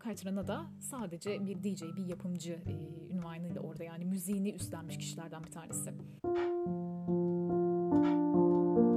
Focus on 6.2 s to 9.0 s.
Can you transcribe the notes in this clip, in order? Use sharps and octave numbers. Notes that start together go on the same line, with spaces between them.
F4
F3
F3
F4
D4
F3
A#3